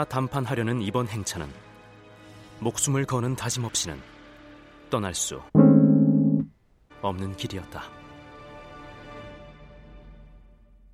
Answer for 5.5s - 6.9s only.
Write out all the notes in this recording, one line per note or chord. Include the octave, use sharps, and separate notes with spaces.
D#3 G#3 A3 C4 C#4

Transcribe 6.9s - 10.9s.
없는 길이었다.